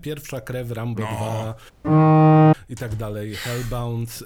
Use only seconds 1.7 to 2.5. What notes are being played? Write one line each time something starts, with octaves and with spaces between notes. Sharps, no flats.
D#3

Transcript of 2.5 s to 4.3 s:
i tak dalej, Hellbound.